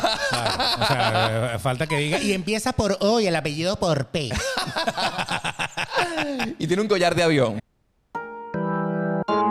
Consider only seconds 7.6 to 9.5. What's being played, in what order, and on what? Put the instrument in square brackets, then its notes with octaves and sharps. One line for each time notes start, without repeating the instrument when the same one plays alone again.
[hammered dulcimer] A#4
[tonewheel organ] E3 G3
[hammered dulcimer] A2 G#3 [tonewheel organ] F6